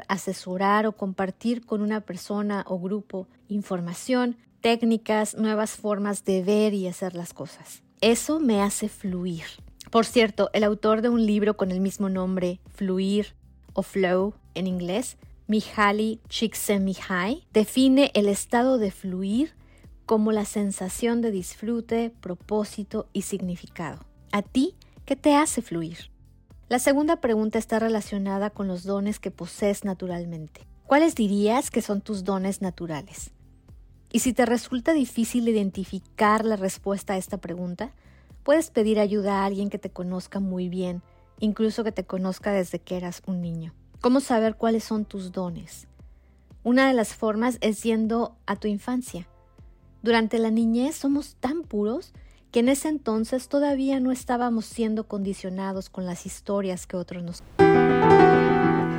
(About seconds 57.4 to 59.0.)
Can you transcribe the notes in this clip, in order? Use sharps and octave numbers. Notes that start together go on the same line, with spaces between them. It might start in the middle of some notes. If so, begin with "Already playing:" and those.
E3 G4
B3
B3
E3 A4
G4
E3 F#4
B3
B3
E3
B3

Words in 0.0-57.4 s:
asesorar o compartir con una persona o grupo información, técnicas, nuevas formas de ver y hacer las cosas. Eso me hace fluir. Por cierto, el autor de un libro con el mismo nombre, Fluir o Flow en inglés, Mihaly Csikszentmihalyi, define el estado de fluir como la sensación de disfrute, propósito y significado. ¿A ti qué te hace fluir? La segunda pregunta está relacionada con los dones que posees naturalmente. ¿Cuáles dirías que son tus dones naturales? Y si te resulta difícil identificar la respuesta a esta pregunta, puedes pedir ayuda a alguien que te conozca muy bien, incluso que te conozca desde que eras un niño. ¿Cómo saber cuáles son tus dones? Una de las formas es yendo a tu infancia. Durante la niñez somos tan puros que en ese entonces todavía no estábamos siendo condicionados con las historias que otros nos